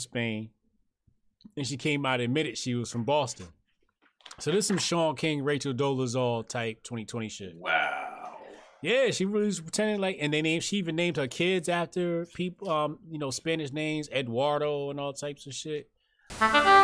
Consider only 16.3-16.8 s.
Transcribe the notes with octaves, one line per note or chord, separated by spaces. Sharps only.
A3
D4
G4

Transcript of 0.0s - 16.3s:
Spain, and she came out and admitted she was from Boston. So this is some Shaun King, Rachel Dolezal type 2020 shit. Wow. Yeah, she really was pretending like, and they named she even named her kids after people, um, you know, Spanish names, Eduardo and all types of shit.